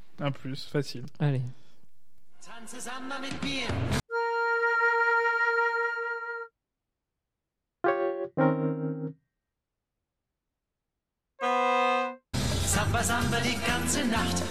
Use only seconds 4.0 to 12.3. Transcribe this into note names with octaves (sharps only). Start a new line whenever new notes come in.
A#4 F6
F4 G4 C#5
D#3 C4 C#4 A#4
B3 C5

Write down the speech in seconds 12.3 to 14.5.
Samba Samba die ganze Nacht.